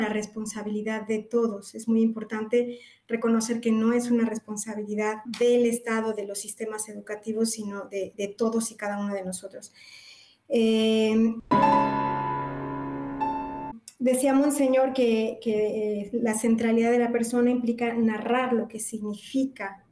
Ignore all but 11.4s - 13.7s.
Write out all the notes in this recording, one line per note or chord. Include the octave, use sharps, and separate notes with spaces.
C#2 C#3 G#3 C#4 B5
A5
B5
A5